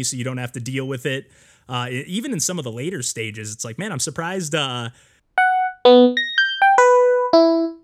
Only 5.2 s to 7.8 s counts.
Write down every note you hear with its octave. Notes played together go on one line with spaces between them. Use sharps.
F#5
B3
A#6
G6
G5
B4
E4